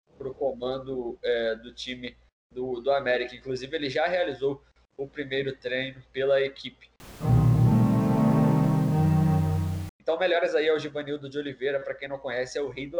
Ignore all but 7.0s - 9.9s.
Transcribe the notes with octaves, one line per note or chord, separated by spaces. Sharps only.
B1 A#2 D#3
C3 D#3 G3 A3
F#2 D#3